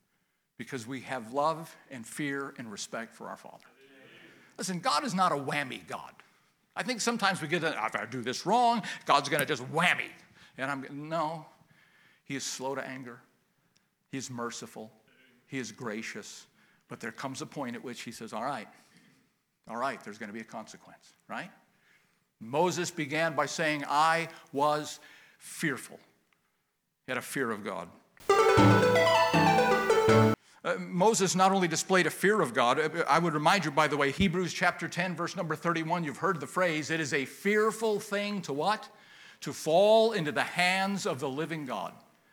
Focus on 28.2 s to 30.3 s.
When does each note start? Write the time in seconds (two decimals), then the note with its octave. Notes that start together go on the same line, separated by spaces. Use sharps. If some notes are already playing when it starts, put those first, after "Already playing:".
28.30 G4
28.39 A4
28.49 B4
28.57 A2 E3 G3 D4 A4
28.71 B4
28.82 B4
28.95 E5
29.06 B5
29.15 A5
29.34 G2 E3 A3 A5
29.46 G5
29.58 B4
29.71 G4
29.90 A4
30.08 A2 A3 D4 A4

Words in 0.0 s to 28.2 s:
because we have love and fear and respect for our Father. Listen, God is not a whammy God. I think sometimes we get, if I do this wrong, God's going to just whammy. And I'm, no. He is slow to anger. He is merciful. He is gracious. But there comes a point at which he says, all right, all right, there's going to be a consequence, right? Moses began by saying, I was fearful. He had a fear of God.